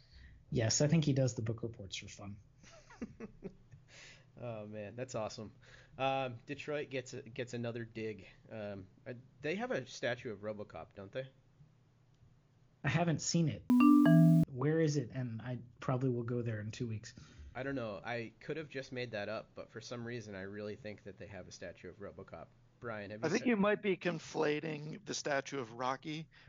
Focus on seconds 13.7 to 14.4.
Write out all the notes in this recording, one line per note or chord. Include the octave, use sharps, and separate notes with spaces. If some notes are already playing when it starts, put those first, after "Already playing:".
Already playing: B3
D4
E3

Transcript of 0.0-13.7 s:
Yes, I think he does the book reports for fun. Oh man, that's awesome. Um, Detroit gets a, gets another dig. Um, uh, they have a statue of RoboCop, don't they? I haven't seen it.